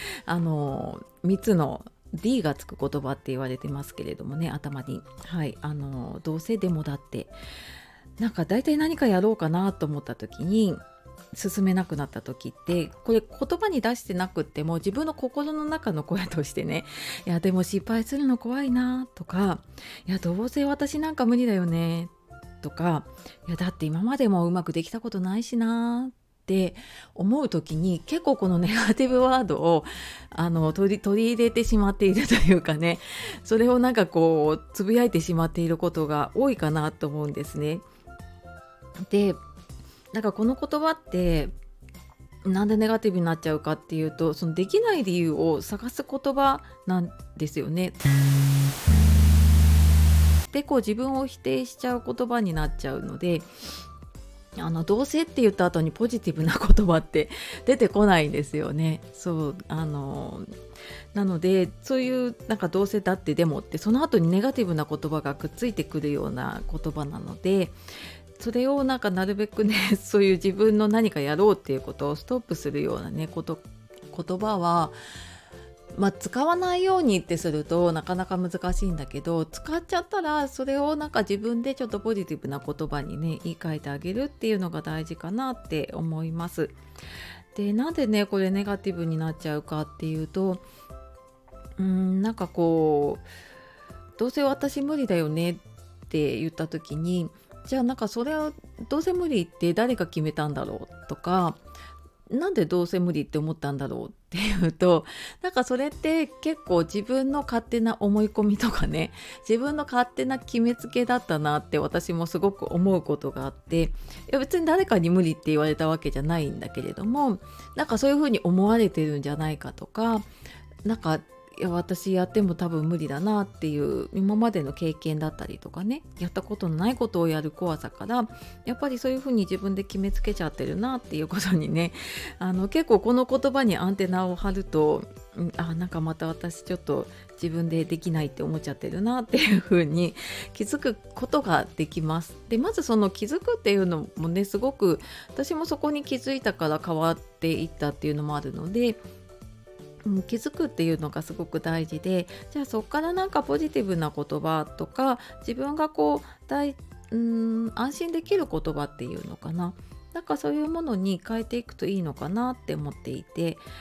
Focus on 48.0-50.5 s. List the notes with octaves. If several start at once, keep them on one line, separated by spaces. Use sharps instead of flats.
C#3
D#2 G#3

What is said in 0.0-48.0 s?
あの3つの D がつく言葉って言われてますけれどもね頭にはいあのどうせでもだって なんか大体何かやろうかなと思った時に進めなくなった時ってこれ言葉に出してなくっても自分の心の中の声としてねいやでも失敗するの怖いなとかいやどうせ私なんか無理だよねとかいやだって今までもうまくできたことないしなって思う時に結構このネガティブワードをあの取り入れてしまっているというかねそれをなんかこうつぶやいてしまっていることが多いかなと思うんですね。でなんかこの言葉ってなんでネガティブになっちゃうかっていうとそのできない理由を探す言葉なんですよね。